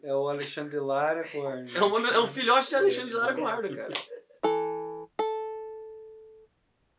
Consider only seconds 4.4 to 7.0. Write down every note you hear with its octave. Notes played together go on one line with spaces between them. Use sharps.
E3 A4
A4